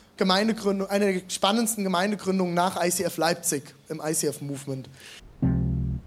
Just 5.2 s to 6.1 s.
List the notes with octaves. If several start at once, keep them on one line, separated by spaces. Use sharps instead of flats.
C#2 C3 F3 C4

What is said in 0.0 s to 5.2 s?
Gemeindegründung, eine der spannendsten Gemeindegründungen nach ICF Leipzig im ICF-Movement.